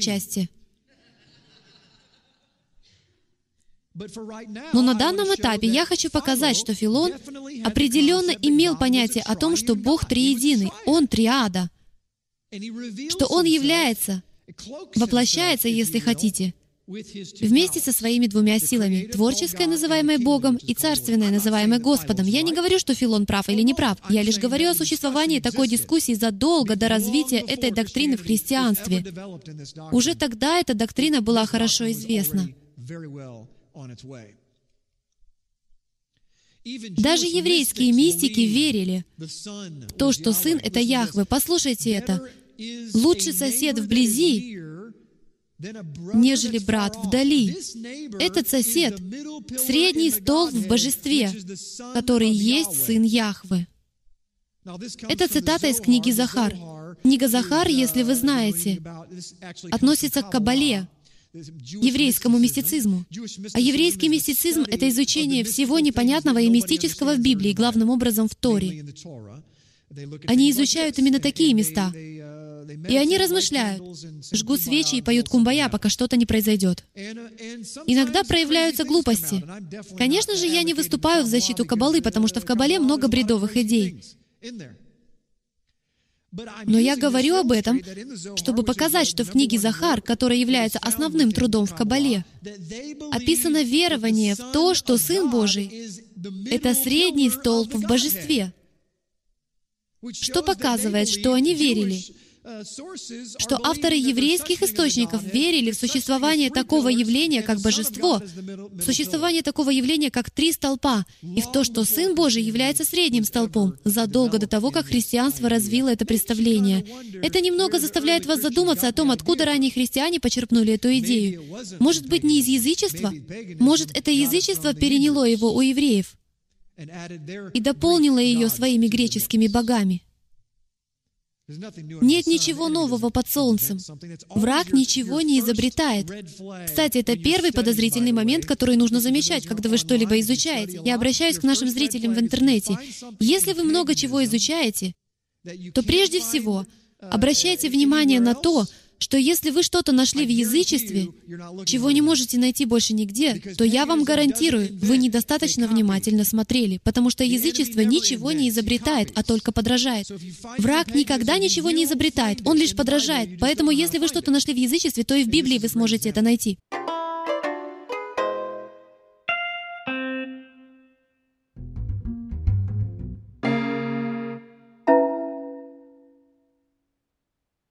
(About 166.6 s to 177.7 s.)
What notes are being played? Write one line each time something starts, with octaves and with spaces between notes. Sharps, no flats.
C#3 F4 G4
E4
E4 C5 D5
D4 F4 F#4
G#4 B4
B2 G#3 E4 C5
F5
C4
E1
A1
G2
A#3
D#2
G2
G#2
F2
B1
C#3 A#3
C#4 E4 B4 E5 A5 A#5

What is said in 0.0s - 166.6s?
части. Но на данном этапе я хочу показать, что Филон определенно имел понятие о том, что Бог триединый, Он триада— что Он является, воплощается, если хотите, вместе со своими двумя силами, творческое, называемое Богом, и царственное, называемое Господом. Я не говорю, что Филон прав или не прав. Я лишь говорю о существовании такой дискуссии задолго до развития этой доктрины в христианстве. Уже тогда эта доктрина была хорошо известна. Даже еврейские мистики верили в то, что Сын— это Яхве. Послушайте это. Лучший сосед вблизи, нежели брат вдали. Этот сосед— средний столб в божестве, который есть Сын Яхвы. Это цитата из книги Захар. Книга Захар, если вы знаете, относится к Кабале, еврейскому мистицизму. А еврейский мистицизм— это изучение всего непонятного и мистического в Библии, главным образом в Торе. Они изучают именно такие места. И они размышляют, жгут свечи и поют кумбая, пока что-то не произойдет. Иногда проявляются глупости. Конечно же, я не выступаю в защиту Кабалы, потому что в Кабале много бредовых идей. Но я говорю об этом, чтобы показать, что в книге Захар, которая является основным трудом в Кабале, описано верование в то, что Сын Божий— это средний столб в божестве, что показывает, что они верили, что авторы еврейских источников верили в существование такого явления, как божество, в существование такого явления, как три столпа, и в то, что Сын Божий является средним столпом, задолго до того, как христианство развило это представление. Это немного заставляет вас задуматься о том, откуда ранние христиане почерпнули эту идею. Может быть, не из язычества? Может, это язычество переняло его у евреев и дополнило ее своими греческими богами? Нет ничего нового под солнцем. Враг ничего не изобретает. Кстати, это первый подозрительный момент, который нужно замечать, когда вы что-либо изучаете. Я обращаюсь к нашим зрителям в интернете. Если вы много чего изучаете, то прежде всего обращайте внимание на то, что если вы что-то нашли в язычестве, чего не можете найти больше нигде, то я вам гарантирую, вы недостаточно внимательно смотрели, потому что язычество ничего не изобретает, а только подражает. Враг никогда ничего не изобретает, он лишь подражает. Поэтому если вы что-то нашли в язычестве, то и в Библии вы сможете это найти.